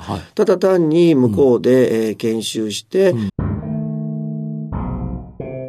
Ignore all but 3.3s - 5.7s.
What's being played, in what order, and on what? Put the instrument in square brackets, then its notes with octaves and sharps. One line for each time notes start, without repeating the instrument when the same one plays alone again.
[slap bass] D2 G2 D#3 G#3
D#3 A3
F1 B1 G#2
C3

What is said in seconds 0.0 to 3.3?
はい、ただ単に向こうで、えー、研修して、